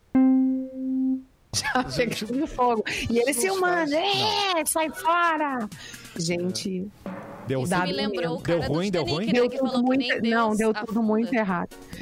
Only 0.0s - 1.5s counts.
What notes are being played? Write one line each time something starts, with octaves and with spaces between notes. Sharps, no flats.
C4